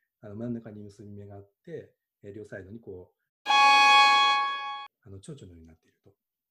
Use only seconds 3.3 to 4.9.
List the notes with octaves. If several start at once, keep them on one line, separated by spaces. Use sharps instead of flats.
G#5 C#6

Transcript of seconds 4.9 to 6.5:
うあの蝶々のようになっていると。